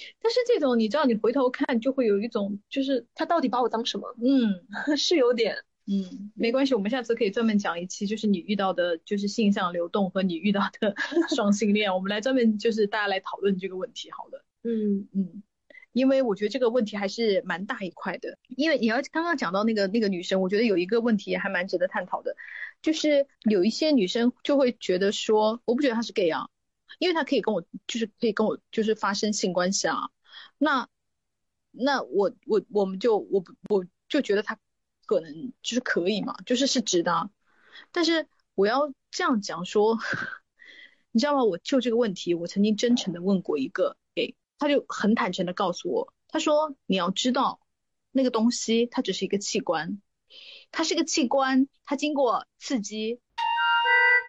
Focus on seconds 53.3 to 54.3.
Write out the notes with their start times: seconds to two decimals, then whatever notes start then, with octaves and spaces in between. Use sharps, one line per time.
53.38 A5 A#5
53.56 F6 G6
53.84 A#4 B4 G6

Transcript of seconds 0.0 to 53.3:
但是这种你知道，你回头看就会有一种，就是他到底把我当什么？嗯， 是有点，嗯，没关系，我们下次可以专门讲一期，就是你遇到的，就是性向流动和你遇到的双性恋，我们来专门就是大家来讨论这个问题。好的，嗯。嗯，因为我觉得这个问题还是蛮大一块的，因为你要刚刚讲到那个那个女生，我觉得有一个问题还蛮值得探讨的，就是有一些女生就会觉得说，我不觉得她是 gay 啊。因为他可以跟我，就是可以跟我，就是发生性关系啊。那那我我我们就我我就觉得他可能就是可以嘛，就是是值的。但是我要这样讲说，你知道吗？我就这个问题，我曾经真诚的问过一个 gay，他就很坦诚的告诉我，他说你要知道，那个东西它只是一个器官，它是个器官，它经过刺激。